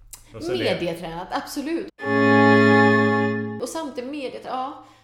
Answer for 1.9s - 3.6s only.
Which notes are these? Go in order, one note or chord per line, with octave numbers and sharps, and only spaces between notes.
A2 C#4 G#4 A6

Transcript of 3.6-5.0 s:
Och samtidigt medietränat, ja